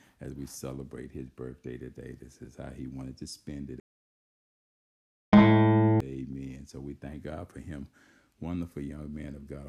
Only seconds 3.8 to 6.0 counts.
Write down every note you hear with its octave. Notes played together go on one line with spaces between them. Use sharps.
A2 G#3